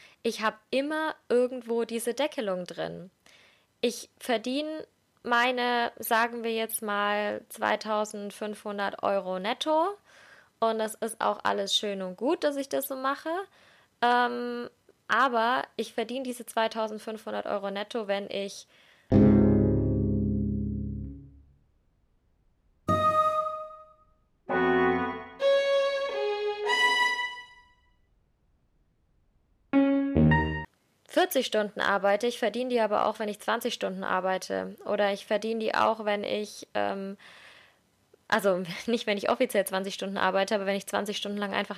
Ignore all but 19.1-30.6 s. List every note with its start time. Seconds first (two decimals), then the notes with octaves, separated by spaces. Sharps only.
19.12 C#2 G#2 C3
22.89 D#5 D#6
24.49 F2 A3 B3 C4 F#4 C#6
25.40 C#5
26.12 G#4
26.67 B5
29.73 C#4
30.15 D#2
30.31 A#5